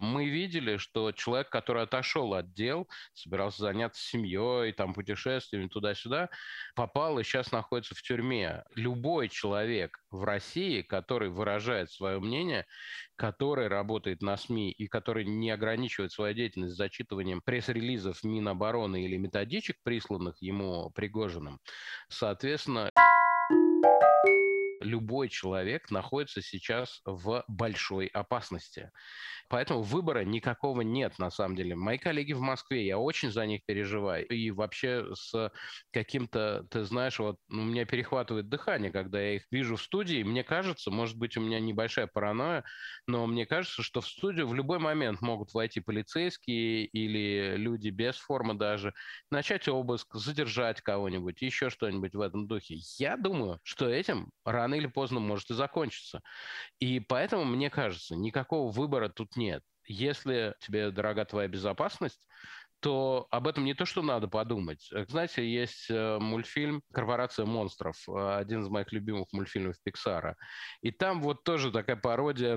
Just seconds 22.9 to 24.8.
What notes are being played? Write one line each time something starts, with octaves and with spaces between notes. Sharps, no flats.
F5 B5 C6 F6 G#6 B6
D#4 F4
B4 D5 F5 G5 G#5
D5 F5 F#5 D#6
G4 C#7